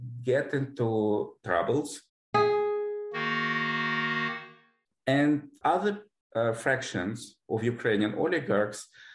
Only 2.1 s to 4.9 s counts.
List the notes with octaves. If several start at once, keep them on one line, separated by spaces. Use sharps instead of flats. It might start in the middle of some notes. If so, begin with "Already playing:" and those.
G#4
D#3 A#3 F#4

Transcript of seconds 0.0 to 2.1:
get into troubles,